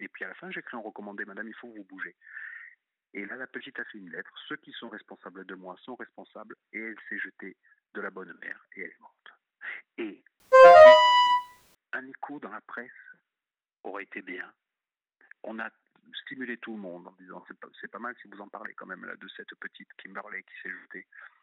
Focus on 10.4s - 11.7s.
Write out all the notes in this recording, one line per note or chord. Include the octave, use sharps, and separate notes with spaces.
C5
F5
D#5
B5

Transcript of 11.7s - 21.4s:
un écho dans la presse aurait été bien. On a stimulé tout le monde en disant c'est pas, mal si vous en parlez quand même là de cette petite Kimberley qui s'est jetée.